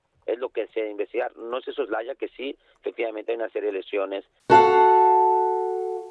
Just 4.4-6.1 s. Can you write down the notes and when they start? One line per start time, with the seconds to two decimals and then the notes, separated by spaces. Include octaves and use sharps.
4.50 F#4 A4 F5 F#5